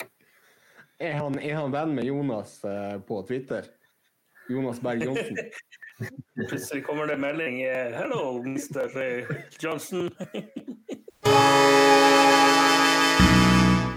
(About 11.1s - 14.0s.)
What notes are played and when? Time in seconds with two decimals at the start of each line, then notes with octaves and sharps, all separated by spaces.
11.25 C#3 E3 A4 C#5 D#5 G#5
13.19 B1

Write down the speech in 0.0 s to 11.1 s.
Er han, er han venn med Jonas uh, på Twitter? Jonas Berg Johnsen? Plutselig kommer det melding eh, 'Hello, Mr. Johnson'.